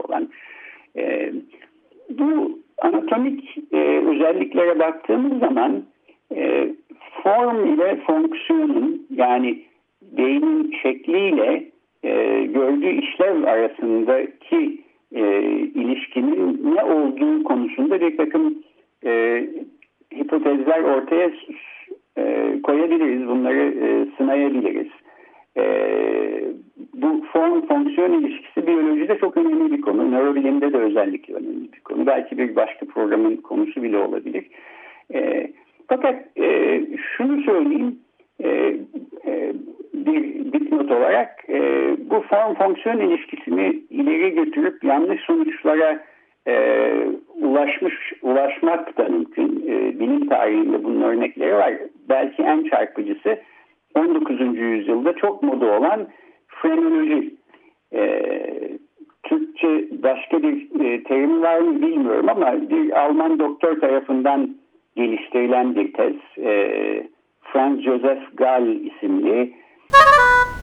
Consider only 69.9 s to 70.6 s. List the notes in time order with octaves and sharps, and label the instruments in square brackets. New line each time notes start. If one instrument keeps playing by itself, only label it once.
[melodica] C#5
D#5
C#5
D5
B4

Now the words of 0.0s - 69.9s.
olan. E, bu anatomik e, özelliklere baktığımız zaman e, form ile fonksiyonun yani beynin şekliyle e, gördüğü işlev arasındaki e, ilişkinin ne olduğu konusunda bir takım e, hipotezler ortaya e, koyabiliriz. Bunları e, sınayabiliriz. E, bu form fonksiyon ilişkisi biyolojide çok önemli bir konu. Nörobilimde de özellikle önemli bir konu. Belki bir başka programın konusu bile olabilir. E, fakat e, şunu söyleyeyim. E, e, bir dipnot olarak e, bu form fonksiyon ilişkisini ileri götürüp yanlış sonuçlara e, ulaşmış ulaşmak da mümkün. E, bilim tarihinde bunun örnekleri var. Belki en çarpıcısı 19. yüzyılda çok moda olan frenoloji. E, Türkçe başka bir e, terim var mı bilmiyorum ama bir Alman doktor tarafından geliştirilen bir tez. E, Franz Joseph Gall isimli